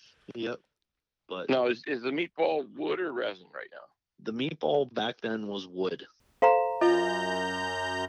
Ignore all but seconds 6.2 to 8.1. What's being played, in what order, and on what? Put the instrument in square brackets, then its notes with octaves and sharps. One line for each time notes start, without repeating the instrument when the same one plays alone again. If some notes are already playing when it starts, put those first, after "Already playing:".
[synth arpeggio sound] A4 C5 C6 [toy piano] F5 A#5
[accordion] F#2 A#5 G6 [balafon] F4 [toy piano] D#5